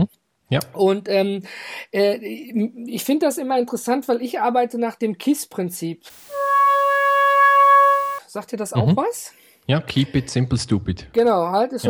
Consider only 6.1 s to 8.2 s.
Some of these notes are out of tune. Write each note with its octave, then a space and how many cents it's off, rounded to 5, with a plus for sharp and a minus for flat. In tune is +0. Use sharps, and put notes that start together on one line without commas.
C#5 +10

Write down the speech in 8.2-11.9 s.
Sagt dir das auch mhm. was? Ja, keep it simple, stupid. Genau, halt es ja.